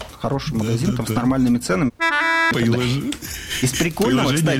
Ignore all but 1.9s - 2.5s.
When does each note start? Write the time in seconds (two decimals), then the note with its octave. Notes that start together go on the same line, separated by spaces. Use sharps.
2.01 E4
2.11 D4
2.21 E4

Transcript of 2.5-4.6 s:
Прилож... Из прикольного, кстати...